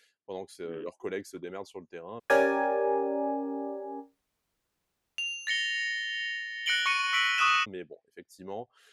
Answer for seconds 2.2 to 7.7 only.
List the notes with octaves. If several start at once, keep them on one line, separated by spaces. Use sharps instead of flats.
C#4 G4 A#4 D5 G#5
F7
A6 A#6 C#7 G7
F#6 A#6 C#7 D7 F#7 G7
C#6 A#6 C#7 D#7
C#6 E6 B6 D7 F#7
C#6 D#6 E6 F#6 E7